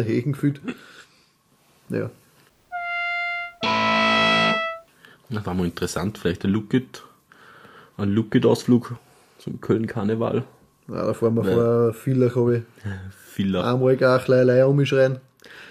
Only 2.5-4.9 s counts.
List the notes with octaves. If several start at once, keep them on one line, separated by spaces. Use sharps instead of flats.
F5
A3 B4 E5